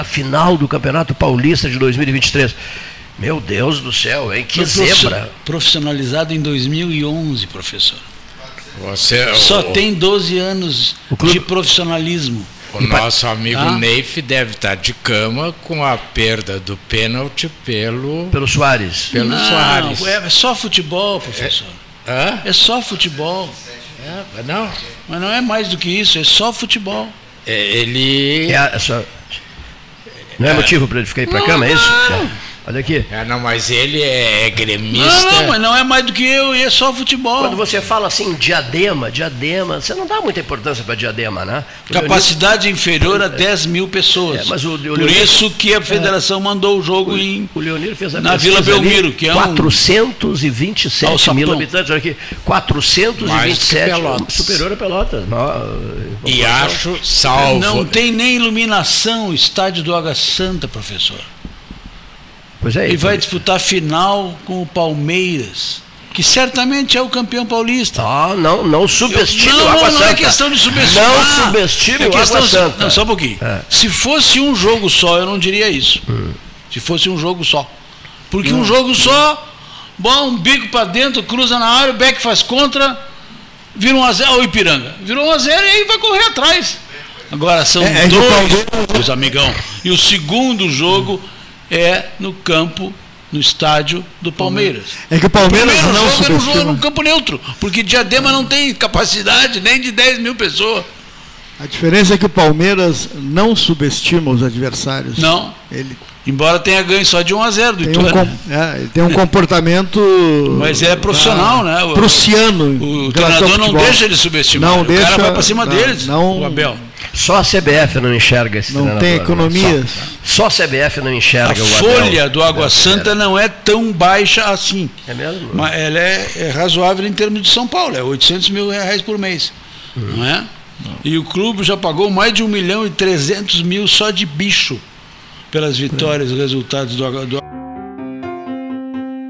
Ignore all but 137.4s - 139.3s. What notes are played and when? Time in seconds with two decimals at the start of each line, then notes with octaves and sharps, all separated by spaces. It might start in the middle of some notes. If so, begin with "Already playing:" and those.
Already playing: D2
137.52 C4
137.76 G3
137.98 C3
138.23 F4
138.46 C4
138.70 C4
138.94 C4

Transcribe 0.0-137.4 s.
final do Campeonato Paulista de 2023. Meu Deus do céu, hein? Que Foi zebra. Profissionalizado em 2011, professor. Você, Só o, tem 12 anos O clube- de profissionalismo. O nosso amigo Ah. Neif deve estar de cama com a perda do pênalti pelo. Pelo Soares. pelo não, Soares. É só futebol, professor. Hã? É só futebol. É, mas não. Mas não é mais do que isso, é só futebol. É, Ele. É a- só- Não é motivo para ele ficar aí para cama, é isso? Olha aqui. É, não, mas ele é gremista. Não, não, mas não é mais do que eu, e é só futebol. Quando você fala assim, diadema, diadema, você não dá muita importância para diadema, né? O Leonir- Capacidade inferior a 10 mil pessoas. É, mas o- o Por isso que a federação mandou o jogo em. O Leonir fez a Na Vila ali, Belmiro, que é um- 427 Alçapão. mil habitantes. Olha aqui, 427, Mais que Pelotas. superior a Pelotas. E acho, salvo. Não tem nem iluminação o estádio do Água Santa, professor. Pois é, E vai então- disputar final com o Palmeiras, que certamente é o campeão paulista. Ah, não, não subestime não, o não, Água não Santa. é questão de subestimar. Não subestime é o questão Água Santa. Não, só um pouquinho. É. Se fosse um jogo só, eu não diria isso. Se fosse um jogo só. Porque um jogo só, bom, um bico para dentro, cruza na área, o Beck faz contra, vira um a zero, o Ipiranga. Virou um a zero e aí vai correr atrás. Agora são É, é dois, os amigão. E o segundo jogo é no campo, no estádio do Palmeiras. É que o Palmeiras Primeiro não jogo era um jogo subestima. num campo neutro, porque Diadema não tem capacidade nem de 10 mil pessoas. A diferença é que o Palmeiras não subestima os adversários. Não. Ele Embora tenha ganho só de 1 a 0 do tem um, Ituano. com- é, ele tem um comportamento. Mas é profissional, né? O- Prussiano. O ao treinador não deixa ele subestimar. Não o deixa, cara vai pra cima não, deles, não- o Abel. Só a CBF não enxerga esse Não tem né? economias. Só, só a CBF não A enxerga o Abel. folha do Água Santa não é tão baixa assim. É mesmo? Mas ela é, é razoável em termos de São Paulo, é 800 mil reais por mês. Não é? E o clube já pagou mais de 1 milhão e 300 mil só de bicho pelas vitórias e resultados do Água, do